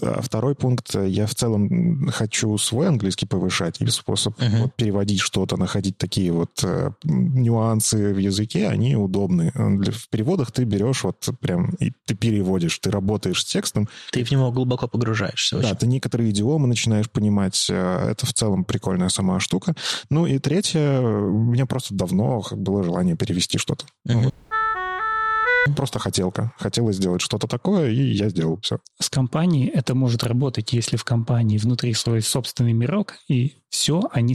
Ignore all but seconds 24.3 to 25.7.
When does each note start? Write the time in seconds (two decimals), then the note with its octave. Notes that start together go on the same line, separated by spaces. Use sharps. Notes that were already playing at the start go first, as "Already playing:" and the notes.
24.51 A4
24.75 F#4
24.99 A4
25.46 B4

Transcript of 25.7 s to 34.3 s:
Ну, просто хотелка. Хотелось сделать что-то такое, и я сделал все. С компанией это может работать, если в компании внутри свой собственный мирок, и все они